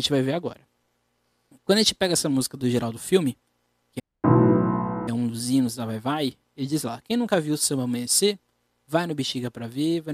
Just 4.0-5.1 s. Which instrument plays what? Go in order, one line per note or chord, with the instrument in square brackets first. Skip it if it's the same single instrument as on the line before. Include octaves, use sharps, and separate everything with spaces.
[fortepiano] B1 A2 E3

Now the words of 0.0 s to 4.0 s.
a gente vai ver agora. Quando a gente pega essa música do Geraldo Filme, que